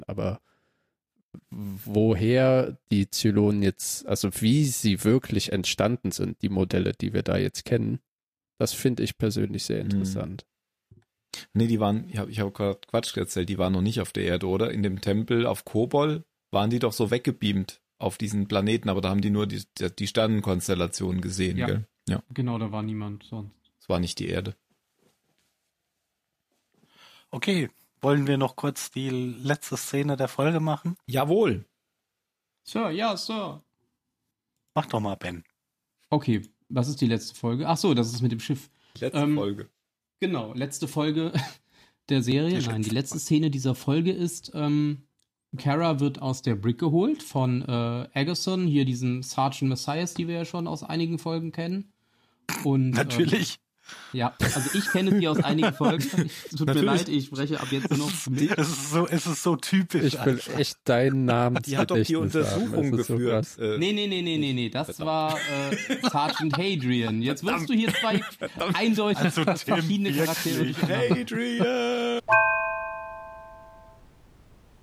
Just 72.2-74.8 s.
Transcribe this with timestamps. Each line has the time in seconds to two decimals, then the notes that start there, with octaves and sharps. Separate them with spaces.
72.28 E5 A5 C6 C#6 G6 D#7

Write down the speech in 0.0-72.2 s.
Aber woher die Zylonen jetzt, also wie sie wirklich entstanden sind, die Modelle, die wir da jetzt kennen, das finde ich persönlich sehr Mhm. interessant. Nee, die waren, ich habe ich hab gerade Quatsch erzählt, die waren noch nicht auf der Erde, oder? In dem Tempel auf Kobol waren die doch so weggebeamt auf diesen Planeten, aber da haben die nur die, die Sternenkonstellation gesehen, Ja. gell? Ja, Genau, da war niemand sonst. es war nicht die Erde. Okay, wollen wir noch kurz die letzte Szene der Folge machen? Jawohl. Sir, ja, Sir. Mach doch mal, Ben. Okay, was ist die letzte Folge? Ach so, das ist mit dem Schiff. Letzte Ähm, Folge. Genau, letzte Folge der Serie. Nein, die letzte Szene dieser Folge ist, ähm, Kara wird aus der Brick geholt von äh, Agason, hier diesen Sergeant Messias, die wir ja schon aus einigen Folgen kennen. Und, Natürlich. Ja, also ich kenne sie aus einigen Folgen. Es tut mir Natürlich. leid, ich spreche ab jetzt nur noch. Es ist so, es ist so typisch. Ich will einfach. echt deinen Namen Die hat doch die Untersuchung geführt. Äh, Nee, nee, nee, nee, nee, nee, das war äh, Sergeant Hadrian. Jetzt wirst du hier zwei eindeutig Also, Tim, verschiedene Charaktere wirklich. durcheinander. Adrian!